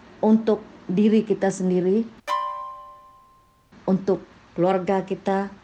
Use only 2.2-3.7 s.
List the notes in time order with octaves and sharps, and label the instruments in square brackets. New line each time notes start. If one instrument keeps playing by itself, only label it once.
[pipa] D5 G5 B5 C6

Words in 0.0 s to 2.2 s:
Untuk diri kita sendiri,